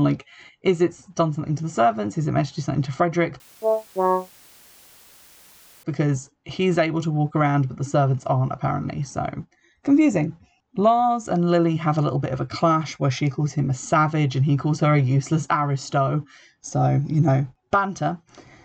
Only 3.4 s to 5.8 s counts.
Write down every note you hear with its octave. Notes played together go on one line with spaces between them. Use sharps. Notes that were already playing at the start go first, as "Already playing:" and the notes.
A3
F#3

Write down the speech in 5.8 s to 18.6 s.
Because he's able to walk around, but the servants aren't apparently. So confusing. Lars and Lily have a little bit of a clash where she calls him a savage and he calls her a useless aristo. So, you know, banter.